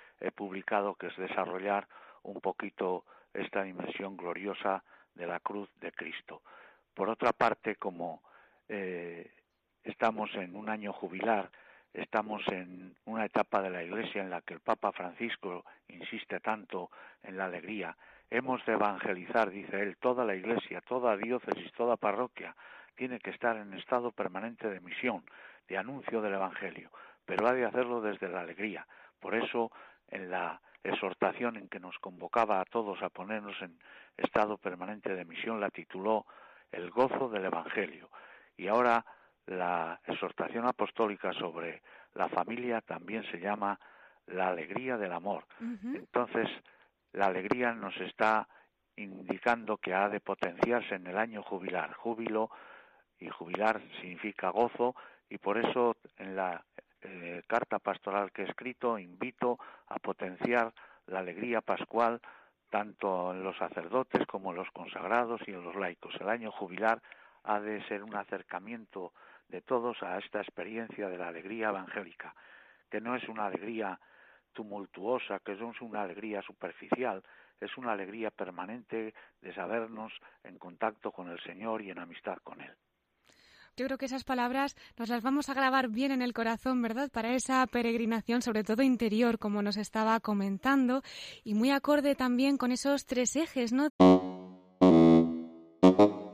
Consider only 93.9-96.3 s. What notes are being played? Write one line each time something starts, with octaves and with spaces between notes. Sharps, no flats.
F#2
F#2
E2
F#2
G#2